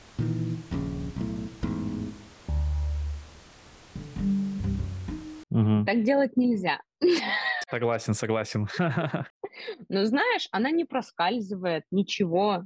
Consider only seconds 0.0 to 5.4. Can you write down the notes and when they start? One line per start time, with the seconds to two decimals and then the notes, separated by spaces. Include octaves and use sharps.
0.19 A#2 D#3 E3
0.71 D#1 A#1 G#2 C#3
1.16 B1 A2
1.63 A1 E2 G#2
2.49 D2
3.96 D3
4.16 D3 G3
4.59 C2 G2
4.79 F#2
5.08 D#4